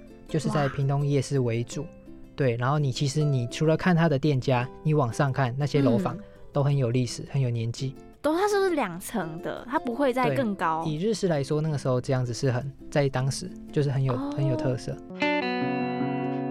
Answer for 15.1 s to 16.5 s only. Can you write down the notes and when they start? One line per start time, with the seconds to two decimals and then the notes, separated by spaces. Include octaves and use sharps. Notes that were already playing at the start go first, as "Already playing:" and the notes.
Already playing: F#3
15.22 D4 F#4
15.42 F#3 B3
15.61 C#3
15.81 C#4
16.00 C#3
16.20 F#4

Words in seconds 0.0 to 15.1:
就是在屏东夜市为主，对。然后你其实你除了看它的店家，你往上看那些楼房都很有历史，很有年纪。都它是不是两层的？它不会再更高？以日式来说，那个时候这样子是很在当时就是很有很有特色。